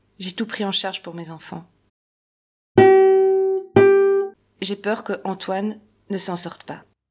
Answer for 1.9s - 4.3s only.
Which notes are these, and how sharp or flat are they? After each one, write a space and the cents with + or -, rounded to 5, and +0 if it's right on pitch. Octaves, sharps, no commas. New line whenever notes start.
G4 -40
G4 +5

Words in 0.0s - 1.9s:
J'ai tout pris en charge pour mes enfants.